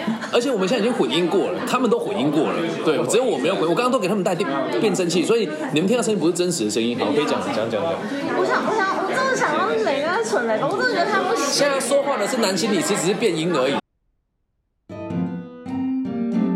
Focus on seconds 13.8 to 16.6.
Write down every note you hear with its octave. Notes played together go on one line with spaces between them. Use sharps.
E4 A4 D#5
F3 B3 C4
B3
C4 F#5 A#5
G3 A#3
F#3 A3 C4 D4 D#4 G4